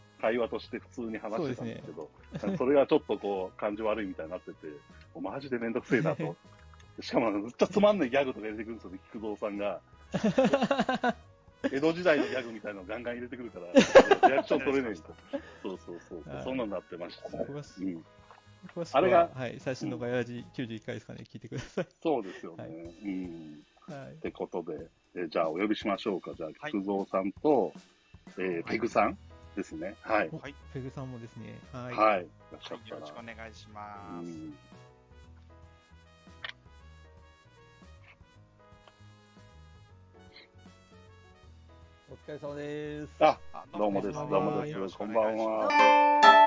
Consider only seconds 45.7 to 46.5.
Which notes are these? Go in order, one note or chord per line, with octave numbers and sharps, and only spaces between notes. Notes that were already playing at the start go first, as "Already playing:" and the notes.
Already playing: D4
C5
E5 A5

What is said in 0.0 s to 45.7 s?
会話として普通に話してたんですけど、それがちょっとこう、感じ悪いみたいになってて、マジでめんどくせえなと。しかも、ずっとつまんないギャグとか入れてくるんですよね、菊蔵さんが。江戸時代のギャグみたいなのをガンガン入れてくるから、リアクション取れな いんですよ。そうそうそうそんなになってましたね。うん、詳しくはあれがはい。最新のガヤラジ91回ですかね。聞いてください。そうですよね。はいうん。はいっ。てことで、えじゃあお呼びしましょうか。じゃあ、はい菊蔵さんと、えーペグさんですね。はい。おはいペグさんもですね。はい。はい。いらっしゃはい、ったらよろしくお。願いしうます。んお疲れ様です。あ、あどうもです。どどううももです。よろしくこんばんは。